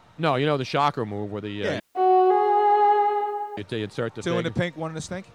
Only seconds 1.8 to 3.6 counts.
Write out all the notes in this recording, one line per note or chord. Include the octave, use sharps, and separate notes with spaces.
F#4
G#4